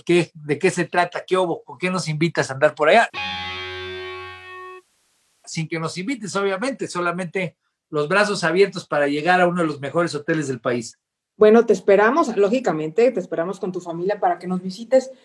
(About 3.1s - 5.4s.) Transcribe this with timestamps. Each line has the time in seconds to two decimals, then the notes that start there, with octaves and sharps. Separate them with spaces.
3.14 F#4 G#5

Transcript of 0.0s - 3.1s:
¿Qué, ¿De qué se trata? ¿Qué hubo? ¿Con qué nos invitas a andar por allá?